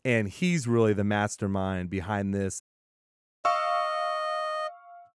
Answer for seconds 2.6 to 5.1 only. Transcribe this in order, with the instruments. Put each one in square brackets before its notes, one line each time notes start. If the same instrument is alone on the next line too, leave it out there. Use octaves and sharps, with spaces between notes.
[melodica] D#5 [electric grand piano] F5 C#6 E6